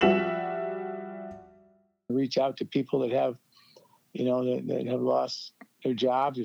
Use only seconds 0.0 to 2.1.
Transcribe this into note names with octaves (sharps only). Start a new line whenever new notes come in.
F3 G3 F#4 E5 E7 F#7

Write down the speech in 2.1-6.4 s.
to reach out to people that have, you know, that, that have lost their jobs or